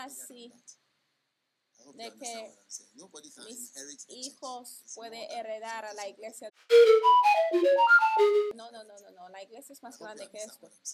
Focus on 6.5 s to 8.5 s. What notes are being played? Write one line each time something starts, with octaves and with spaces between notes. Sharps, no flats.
A#4
A4
B5
G#5
E5
F4
C#5
A#5
F6
A5
G#4
G#4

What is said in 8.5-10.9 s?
No, no, no, no, no. La iglesia es más grande que esto.